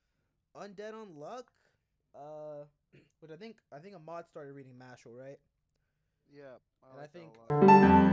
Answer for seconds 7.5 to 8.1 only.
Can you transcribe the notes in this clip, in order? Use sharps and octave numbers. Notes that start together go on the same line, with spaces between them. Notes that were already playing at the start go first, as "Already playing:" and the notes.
Already playing: D3
G3
A5
F2